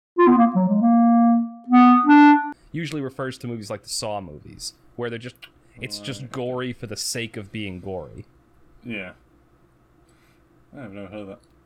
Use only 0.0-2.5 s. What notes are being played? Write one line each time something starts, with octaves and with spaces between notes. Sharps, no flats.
F4
B3
A#3
F#3
G#3
A#3
B3
D4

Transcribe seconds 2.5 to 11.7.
Usually refers to movies like the Saw movies, where they're just it's just gory for the sake of being gory. Yeah. I've never heard of